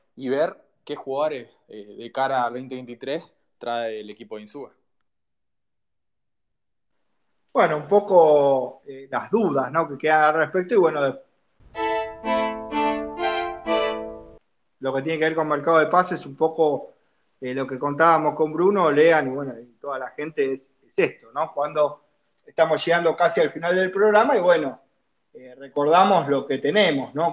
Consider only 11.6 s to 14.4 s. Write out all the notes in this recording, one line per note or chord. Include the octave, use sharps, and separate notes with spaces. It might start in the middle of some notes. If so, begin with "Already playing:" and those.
E4 A4 E5 A5
A3 C4 E4 A4
A3 D4 A4
F4 A4 E5 G5
A3 E4 B4 D5